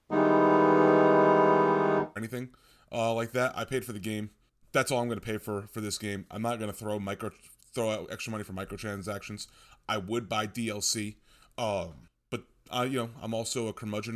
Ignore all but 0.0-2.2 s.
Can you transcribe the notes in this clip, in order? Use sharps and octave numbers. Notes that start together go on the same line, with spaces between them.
D#3 E3 G3 G#3 B3 D#4